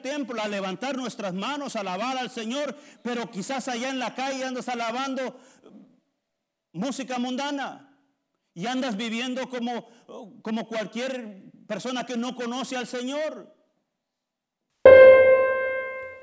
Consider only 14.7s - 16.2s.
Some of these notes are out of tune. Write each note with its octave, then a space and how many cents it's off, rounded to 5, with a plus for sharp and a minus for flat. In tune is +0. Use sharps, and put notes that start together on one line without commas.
C5 +0